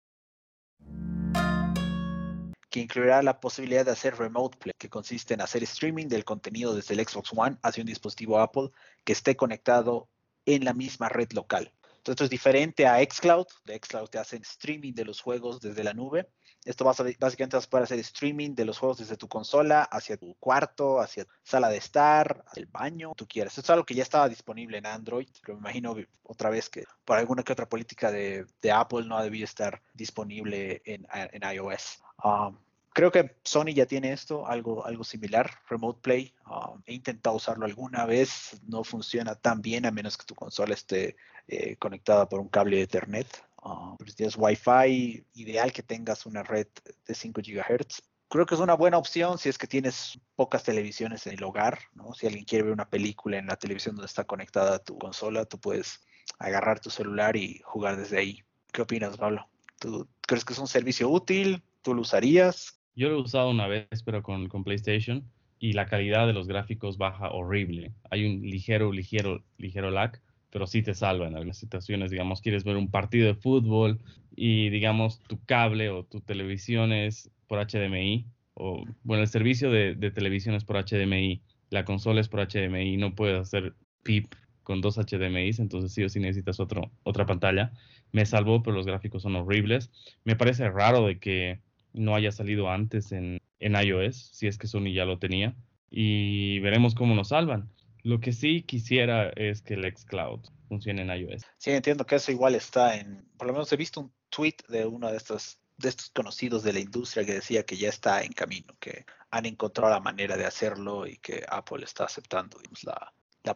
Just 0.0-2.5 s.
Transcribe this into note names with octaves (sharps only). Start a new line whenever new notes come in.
D2 F3
F4 D#5 F5
C#5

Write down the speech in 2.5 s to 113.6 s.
que incluirá la posibilidad de hacer remote play, que consiste en hacer streaming del contenido desde el Xbox One hacia un dispositivo Apple que esté conectado en la misma red local. Entonces, esto es diferente a Xcloud. De Xcloud te hacen streaming de los juegos desde la nube. Esto vas a, básicamente vas a poder hacer streaming de los juegos desde tu consola hacia tu cuarto, hacia tu sala de estar, hacia el baño, tú quieras. Esto es algo que ya estaba disponible en Android, pero me imagino otra vez que por alguna que otra política de, Apple no ha debido estar disponible en, iOS. Um, creo que Sony ya tiene esto, algo, algo similar, Remote Play. Um, he intentado usarlo alguna vez, no funciona tan bien a menos que tu consola esté eh, conectada por un cable de Ethernet. Ah, si tienes Wi-Fi, ideal que tengas una red de 5 GHz. Creo que es una buena opción si es que tienes pocas televisiones en el hogar, ¿no? Si alguien quiere ver una película en la televisión donde está conectada tu consola, tú puedes agarrar tu celular y jugar desde ahí. ¿Qué opinas, Pablo? ¿Tú crees que es un servicio útil? ¿Tú lo usarías? Yo lo he usado una vez, pero con PlayStation, y la calidad de los gráficos baja horrible. Hay un ligero, ligero, ligero lag, pero sí te salva en algunas situaciones. Digamos, quieres ver un partido de fútbol y, digamos, tu cable o tu televisión es por HDMI, o, bueno, el servicio de, televisión es por HDMI, la consola es por HDMI, no puedes hacer PIP con dos HDMIs, entonces sí o sí necesitas otro, otra pantalla. Me salvó, pero los gráficos son horribles. Me parece raro de que no haya salido antes en, en iOS, si es que Sony ya lo tenía. Y veremos cómo nos salvan. Lo que sí quisiera es que el xCloud funcione en iOS. Sí, entiendo que eso igual está en, por lo menos he visto un tweet de uno de estos, de estos conocidos de la industria que decía que ya está en camino, que han encontrado la manera de hacerlo y que Apple está aceptando la, la,